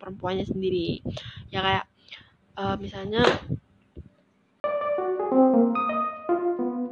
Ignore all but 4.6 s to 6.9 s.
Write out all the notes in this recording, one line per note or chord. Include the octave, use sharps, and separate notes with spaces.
D5
D5
F#4
G#4
C4
A#3
D#6
D#5
F4
B3